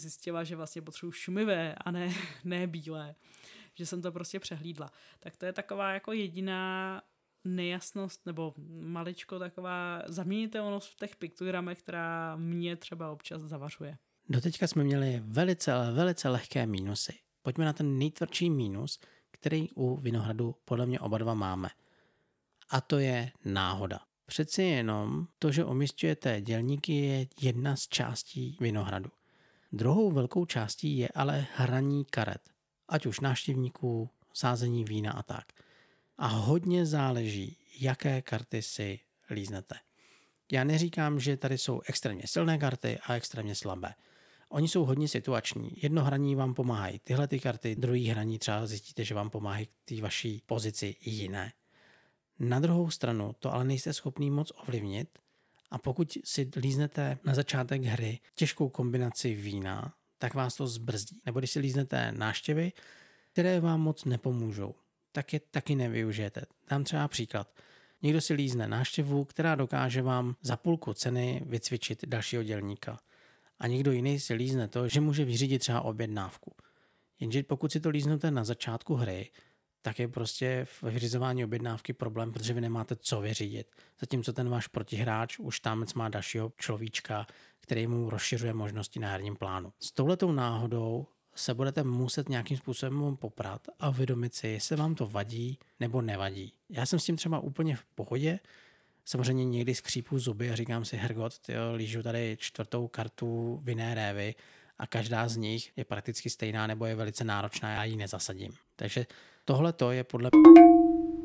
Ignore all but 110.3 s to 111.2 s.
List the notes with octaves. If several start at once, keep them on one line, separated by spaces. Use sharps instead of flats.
D#4
E4
F5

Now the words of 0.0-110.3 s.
zjistila, že vlastně potřebuji šumivé a ne, ne bílé. Že jsem to prostě přehlídla. Tak to je taková jako jediná nejasnost nebo maličko taková zaměnitelnost v těch piktogramech, která mě třeba občas zavařuje. Doteďka jsme měli velice, velice lehké mínusy. Pojďme na ten nejtvrdší mínus, který u Vinohradu podle mě oba dva máme. A to je náhoda. Přeci jenom to, že umistujete dělníky, je jedna z částí Vinohradu. Druhou velkou částí je ale hraní karet. Ať už návštěvníků, sázení vína a tak. A hodně záleží, jaké karty si líznete. Já neříkám, že tady jsou extrémně silné karty a extrémně slabé. Oni jsou hodně situační. Jedno hraní vám pomáhají tyhle ty karty, druhý hraní třeba zjistíte, že vám pomáhají k té vaší pozici jiné. Na druhou stranu to ale nejste schopný moc ovlivnit a pokud si líznete na začátek hry těžkou kombinaci vína, tak vás to zbrzdí. Nebo když si líznete náštěvy, které vám moc nepomůžou, tak je taky nevyužijete. Dám třeba příklad. Někdo si lízne náštěvu, která dokáže vám za půlku ceny vycvičit dalšího dělníka. A někdo jiný si lízne to, že může vyřídit třeba objednávku. Jenže pokud si to líznete na začátku hry, tak je prostě v vyřizování objednávky problém, protože vy nemáte co vyřídit. Zatímco ten váš protihráč už tam má dalšího človíčka, který mu rozšiřuje možnosti na herním plánu. S touhletou náhodou se budete muset nějakým způsobem poprat a uvědomit si, jestli vám to vadí nebo nevadí. Já jsem s tím třeba úplně v pohodě, samozřejmě někdy skřípu zuby a říkám si, Hergot, tyjo, lížu tady čtvrtou kartu vinné révy a každá z nich je prakticky stejná nebo je velice náročná, já ji nezasadím. Takže tohle to je podle